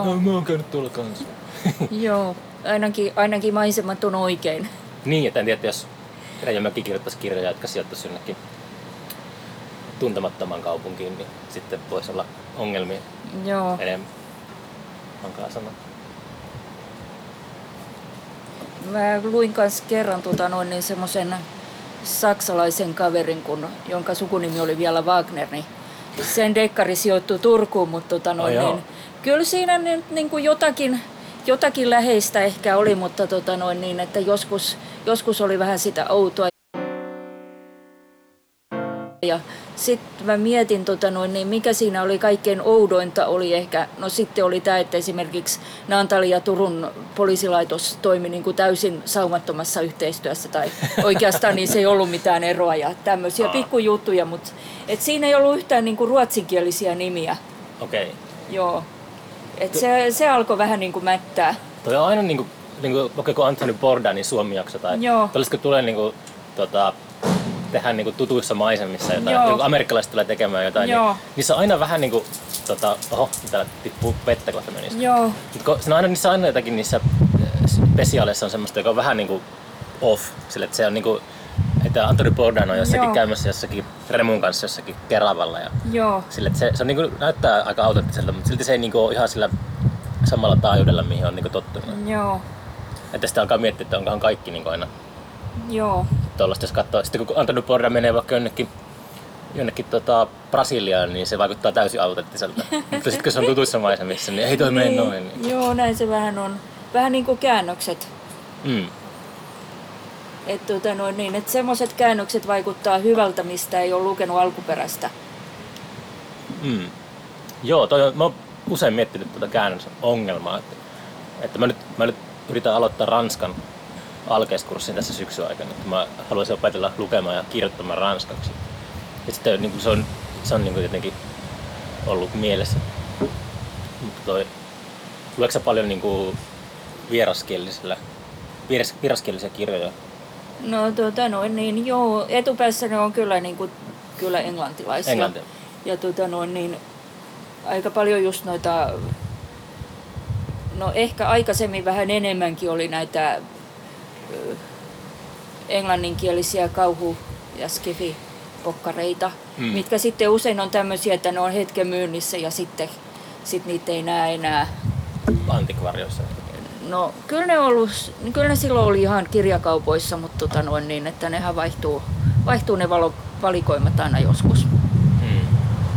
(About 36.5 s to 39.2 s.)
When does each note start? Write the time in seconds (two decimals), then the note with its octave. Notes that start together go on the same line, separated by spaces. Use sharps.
36.74 F#3 C4 D4
38.71 A2 C#3 A#4 C5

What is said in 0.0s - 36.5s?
No, mä oon käynyt tuolla kanssa. Joo, ainakin, ainakin maisemat on oikein. Niin, että en tiedä, että jos Reijo Mäki kirjoittaisi kirjoja, jotka sijoittaisi jonnekin tuntemattoman kaupunkiin, niin sitten voisi olla ongelmia Joo, enemmän. Hankala sanoa. mä luin kanssa kerran tota noin, niin semmoisen saksalaisen kaverin, kun, jonka sukunimi oli vielä Wagner, niin sen dekkari sijoittui Turkuun, mutta tota noin, jaa. niin, kyllä siinä nyt niin kuin jotakin, jotakin läheistä ehkä oli, mutta tota noin, niin, että joskus, joskus oli vähän sitä outoa